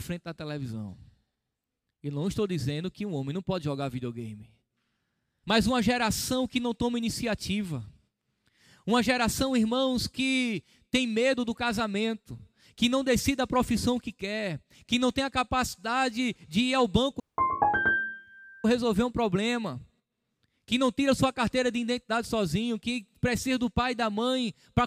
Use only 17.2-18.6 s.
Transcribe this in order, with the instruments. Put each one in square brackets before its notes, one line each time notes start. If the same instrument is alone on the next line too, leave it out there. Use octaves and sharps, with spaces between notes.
[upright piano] C6
C#6
G#5
G6
G6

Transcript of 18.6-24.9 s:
resolver um problema, que não tira sua carteira de identidade sozinho, que precisa do pai e da mãe para